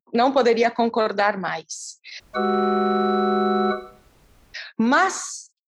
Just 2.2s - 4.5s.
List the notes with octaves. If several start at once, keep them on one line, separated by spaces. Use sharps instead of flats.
G#3 F#4 G4 B4 F#5 E6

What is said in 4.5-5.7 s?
Mas